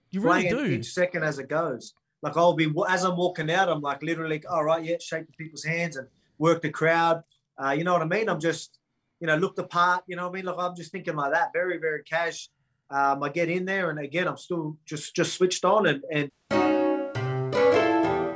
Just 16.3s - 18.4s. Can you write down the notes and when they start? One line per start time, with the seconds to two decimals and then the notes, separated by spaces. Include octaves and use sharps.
16.51 C#4 D#4 F#4
17.15 C3
17.53 C#4 B4 D5
17.72 E4 F4 A4
18.03 E2 G3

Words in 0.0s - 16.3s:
You really do. each second as it goes. Like I'll be as I'm walking out, I'm like literally, all right, yeah, shake the people's hands and work the crowd. Uh, you know what I mean? I'm just, you know, look the part. You know what I mean? Like I'm just thinking like that, very, very cash. Um, I get in there, and again, I'm still just just switched on, and and